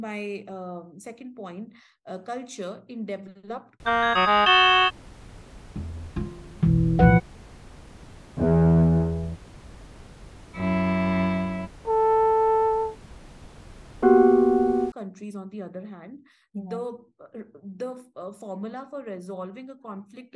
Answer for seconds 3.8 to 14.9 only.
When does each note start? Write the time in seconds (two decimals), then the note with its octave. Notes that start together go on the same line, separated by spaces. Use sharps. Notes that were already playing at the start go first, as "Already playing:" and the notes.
3.86 A#3 G6
4.02 G#6
4.15 F#3 D#6
4.27 G#3
4.46 F#4 A6 E7 G7
5.76 E2
6.16 E3 F4
6.63 F#1 B1 E3
6.99 C2 A#2 F3 B4 F#5
8.39 E2
10.56 F#2 E4
11.88 A4
14.02 A#3 B3 F#4 G4 F#5 F#6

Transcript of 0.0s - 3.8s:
my um, second point, uh, culture in developed